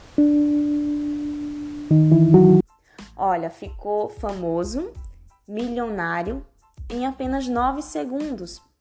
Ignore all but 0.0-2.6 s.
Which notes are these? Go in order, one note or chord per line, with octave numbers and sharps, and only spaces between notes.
D4
D#3 D#4
E3 E4
F#3 F#4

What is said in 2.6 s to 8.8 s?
Olha, ficou famoso, milionário em apenas nove segundos.